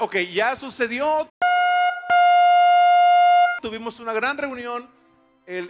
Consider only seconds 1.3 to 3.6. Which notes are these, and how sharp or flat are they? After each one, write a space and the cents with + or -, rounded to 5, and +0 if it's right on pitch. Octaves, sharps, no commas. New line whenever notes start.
F5 +45
F5 +25